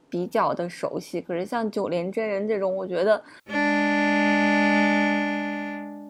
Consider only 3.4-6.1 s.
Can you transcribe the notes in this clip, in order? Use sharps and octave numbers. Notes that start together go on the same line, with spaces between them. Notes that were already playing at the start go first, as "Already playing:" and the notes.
G#3 D4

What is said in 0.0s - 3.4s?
比较的熟悉，可是像九连真人这种，我觉得